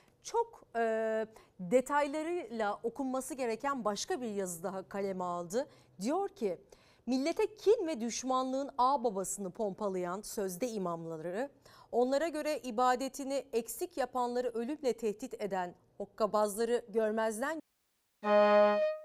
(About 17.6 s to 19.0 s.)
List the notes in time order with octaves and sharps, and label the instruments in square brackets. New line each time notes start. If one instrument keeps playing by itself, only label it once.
[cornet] G#3 [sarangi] D#5